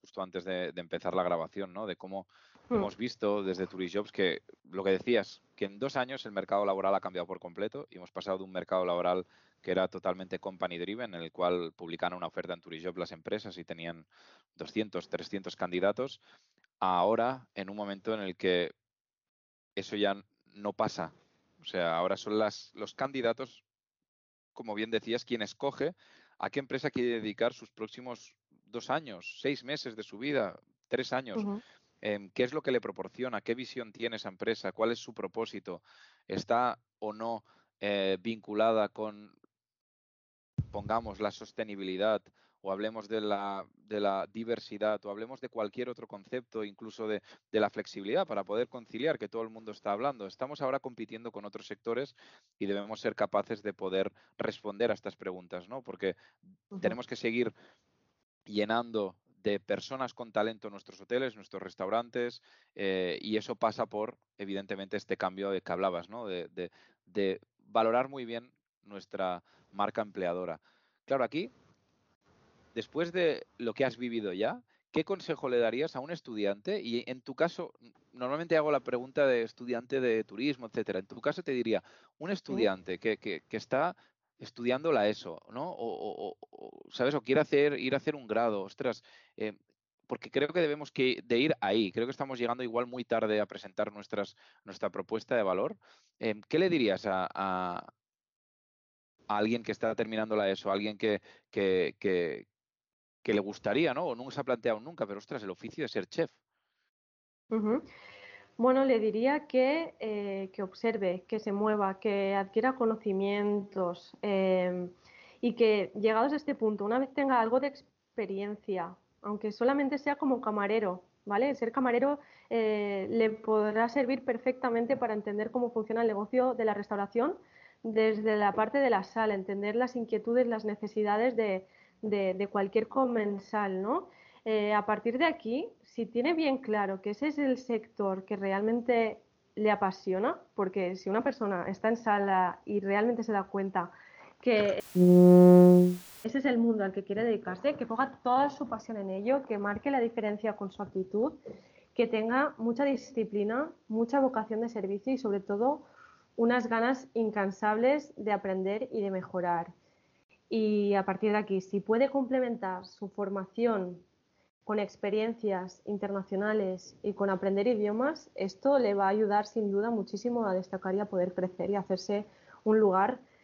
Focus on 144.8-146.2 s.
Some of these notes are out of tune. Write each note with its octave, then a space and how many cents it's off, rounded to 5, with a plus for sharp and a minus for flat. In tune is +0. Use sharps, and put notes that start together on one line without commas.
F3 +45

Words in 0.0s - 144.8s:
justo antes de, empezar la grabación, ¿no? De cómo hmm. hemos visto desde Turisjobs que lo que decías, que en dos años el mercado laboral ha cambiado por completo y hemos pasado de un mercado laboral que era totalmente company driven, en el cual publicaban una oferta en Turisjobs las empresas y tenían 200, 300 candidatos, a ahora en un momento en el que eso ya no pasa. O sea, ahora son las, los candidatos, como bien decías, quien escoge a qué empresa quiere dedicar sus próximos dos años, seis meses de su vida, tres años. Em, ¿Qué es lo que le proporciona? ¿Qué visión tiene esa empresa? ¿Cuál es su propósito? ¿Está o no eh, vinculada con, pongamos, la sostenibilidad o hablemos de la, de la diversidad o hablemos de cualquier otro concepto, incluso de, la flexibilidad para poder conciliar que todo el mundo está hablando. Estamos ahora compitiendo con otros sectores y debemos ser capaces de poder responder a estas preguntas, ¿no? Porque tenemos que seguir llenando de personas con talento nuestros hoteles, nuestros restaurantes, eh, y eso pasa por, evidentemente, este cambio de que hablabas, ¿no? De, de valorar muy bien nuestra marca empleadora. Claro, aquí después de lo que has vivido ya, ¿qué consejo le darías a un estudiante? Y en tu caso, normalmente hago la pregunta de estudiante de turismo, etcétera. En tu caso te diría, un estudiante que, que, está estudiando la ESO, ¿no? O, ¿sabes? O quiere hacer, ir a hacer un grado, ostras, eh, porque creo que debemos que, de ir ahí. Creo que estamos llegando igual muy tarde a presentar nuestras, nuestra propuesta de valor. Eh, ¿Qué le dirías a, a, alguien que está terminando la ESO, a alguien que, que, que, le gustaría, ¿no? O nunca se ha planteado nunca, pero ostras, el oficio de ser chef. Bueno, le diría que, eh, que, observe, que se mueva, que adquiera conocimientos eh, y que llegados a este punto, una vez tenga algo de experiencia, aunque solamente sea como camarero, ¿vale? ser camarero eh, le podrá servir perfectamente para entender cómo funciona el negocio de la restauración desde la parte de la sala, entender las inquietudes, las necesidades de, cualquier comensal, ¿no? Eh, a partir de aquí, si tiene bien claro que ese es el sector que realmente le apasiona, porque si una persona está en sala y realmente se da cuenta que